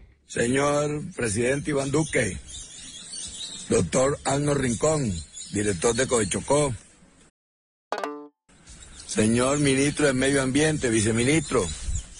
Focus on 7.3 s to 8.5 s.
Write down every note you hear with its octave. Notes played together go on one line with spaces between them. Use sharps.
G#3
G3
D3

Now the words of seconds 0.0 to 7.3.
Señor presidente Iván Duque, doctor Arno Rincón, director de Covechocó,